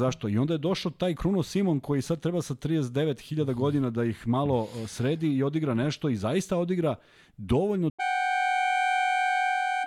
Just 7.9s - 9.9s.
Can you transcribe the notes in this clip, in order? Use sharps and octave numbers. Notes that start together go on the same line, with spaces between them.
F#5 G5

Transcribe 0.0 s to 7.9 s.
zašto. I onda je došao taj Kruno Simon koji sad treba sa 39.000 godina da ih malo e, sredi i odigra nešto i zaista odigra dovoljno